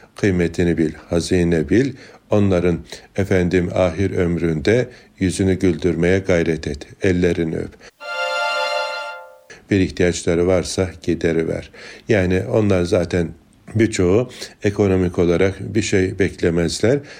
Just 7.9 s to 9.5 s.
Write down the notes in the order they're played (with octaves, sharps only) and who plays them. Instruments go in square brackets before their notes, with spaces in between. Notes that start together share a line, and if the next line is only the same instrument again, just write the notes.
[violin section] C5 D5 D#5 F5 A5 F6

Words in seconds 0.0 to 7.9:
kıymetini bil, hazine bil, onların efendim ahir ömründe yüzünü güldürmeye gayret et, ellerini öp.